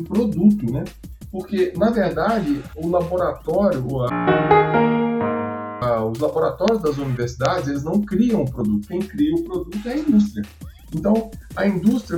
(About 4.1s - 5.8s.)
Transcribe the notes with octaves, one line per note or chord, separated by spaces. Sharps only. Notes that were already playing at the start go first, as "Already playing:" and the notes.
Already playing: A#1
D#3 F#4
G#4
A#3 A#4
G#2